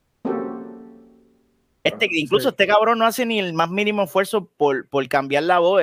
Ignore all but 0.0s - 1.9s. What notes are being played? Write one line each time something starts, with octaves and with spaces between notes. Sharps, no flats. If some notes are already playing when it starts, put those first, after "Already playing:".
A#3 C4 C#4 F#4 G4 A4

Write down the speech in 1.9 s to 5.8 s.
Este, incluso Sí. este cabrón no hace ni el más mínimo esfuerzo por, por cambiar la voz.